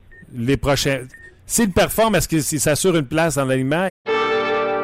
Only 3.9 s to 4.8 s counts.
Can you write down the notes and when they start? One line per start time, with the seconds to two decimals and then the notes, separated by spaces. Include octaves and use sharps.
4.07 A#2 G3 D4 G4 A4